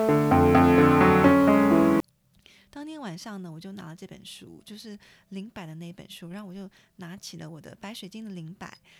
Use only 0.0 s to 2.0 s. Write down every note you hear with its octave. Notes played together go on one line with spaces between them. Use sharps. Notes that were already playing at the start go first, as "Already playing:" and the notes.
Already playing: A3
D3
F2
F2
D3
F#3
C#4
G#3
E3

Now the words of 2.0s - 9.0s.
当天晚上呢，我就拿了这本书，就是灵摆的那本书，然后我就拿起了我的白水晶的灵摆，